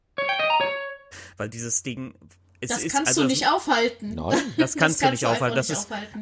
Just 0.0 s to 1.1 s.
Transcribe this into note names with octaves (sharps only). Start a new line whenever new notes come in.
C#5
G5
D#5
A#5
C#5